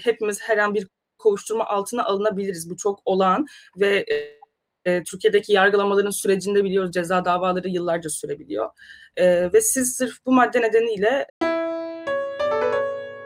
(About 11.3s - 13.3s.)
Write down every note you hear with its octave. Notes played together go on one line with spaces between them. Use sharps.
E4
C#5
D5
A4
B4
C#5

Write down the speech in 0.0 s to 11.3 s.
hepimiz her an bir kovuşturma altına alınabiliriz. Bu çok olağan ve e, e, Türkiye'deki yargılamaların sürecinde biliyoruz ceza davaları yıllarca sürebiliyor. E, ve siz sırf bu madde nedeniyle